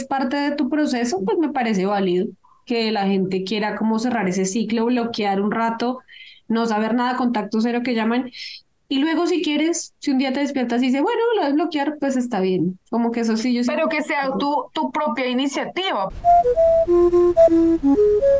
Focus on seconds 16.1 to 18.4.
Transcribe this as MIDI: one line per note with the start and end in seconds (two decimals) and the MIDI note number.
16.25 16.40 77
16.44 16.52 71
16.56 16.82 76
16.87 17.08 65
17.11 17.31 65
17.36 17.49 76
17.49 17.75 64
17.83 17.94 61
17.96 18.18 68
18.21 18.36 73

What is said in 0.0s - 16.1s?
parte de tu proceso, pues me parece válido que la gente quiera como cerrar ese ciclo, bloquear un rato, no saber nada, contacto cero que llaman. Y luego si quieres, si un día te despiertas y dices, bueno, lo voy a bloquear, pues está bien. Como que eso sí, yo Pero que sea tu, tu propia iniciativa,